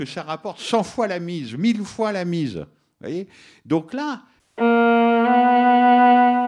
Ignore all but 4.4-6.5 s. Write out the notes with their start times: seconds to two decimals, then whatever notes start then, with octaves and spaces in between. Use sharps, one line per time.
4.59 A#3
5.26 B3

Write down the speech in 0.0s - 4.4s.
ça rapporte 100 fois la mise, 1000 fois la mise. Voyez? Donc là,